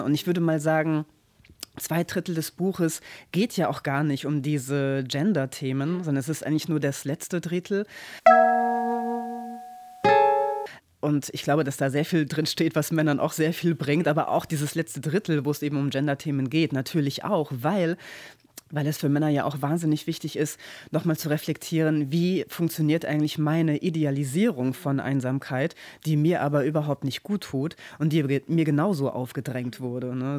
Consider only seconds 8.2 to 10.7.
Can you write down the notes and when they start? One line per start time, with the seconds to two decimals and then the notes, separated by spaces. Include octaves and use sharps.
8.26 A#3 E5 F#5 G#6
10.04 G#4 A4 C#5